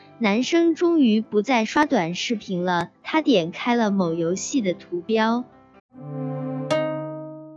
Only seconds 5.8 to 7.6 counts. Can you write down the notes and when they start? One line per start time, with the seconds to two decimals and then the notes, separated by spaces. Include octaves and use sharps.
5.93 D3 C4
6.71 D#4